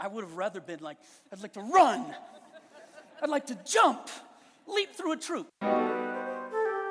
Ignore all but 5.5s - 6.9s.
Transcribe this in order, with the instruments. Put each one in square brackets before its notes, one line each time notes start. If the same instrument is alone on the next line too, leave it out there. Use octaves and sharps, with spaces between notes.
[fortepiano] G3 B3 D#4 F#4 [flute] D#5
[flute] A4
B4
C5
C5
A4
G4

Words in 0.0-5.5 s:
I would have rather been like, I'd like to run. I'd like to jump, leap through a troop.